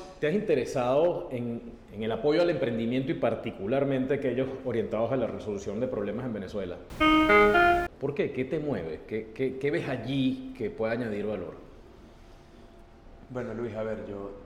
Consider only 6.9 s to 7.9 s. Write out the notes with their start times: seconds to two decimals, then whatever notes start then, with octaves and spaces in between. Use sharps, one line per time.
7.00 D#4
7.29 G#3
7.54 F4